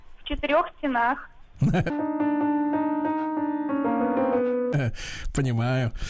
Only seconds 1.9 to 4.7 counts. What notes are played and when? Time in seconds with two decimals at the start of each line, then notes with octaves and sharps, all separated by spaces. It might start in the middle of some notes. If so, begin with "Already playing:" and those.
Already playing: D4
1.99 D#4
2.20 D4
2.41 D4
2.73 D#4
3.05 D#4
3.37 D4
3.69 C#4
3.84 A#3
4.00 B3
4.17 C4
4.32 B3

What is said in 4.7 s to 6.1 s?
Понимаю.